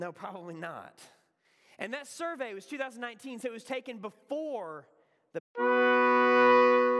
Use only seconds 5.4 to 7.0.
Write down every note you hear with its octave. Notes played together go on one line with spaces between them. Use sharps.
B3 F#4 B4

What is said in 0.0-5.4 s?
no, probably not. And that survey was 2019, so it was taken before the